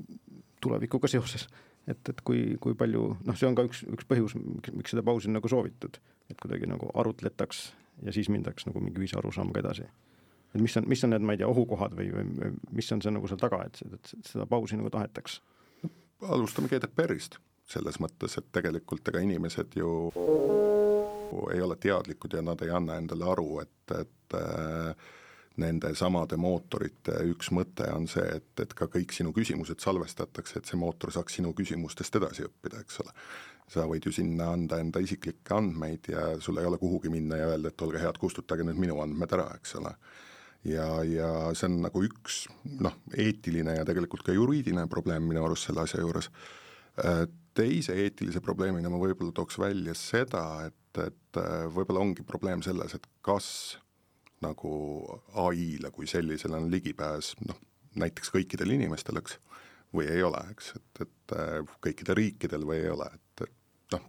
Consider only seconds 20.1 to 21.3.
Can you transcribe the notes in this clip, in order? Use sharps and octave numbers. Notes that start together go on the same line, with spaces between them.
F2
D#3
C#3
G#3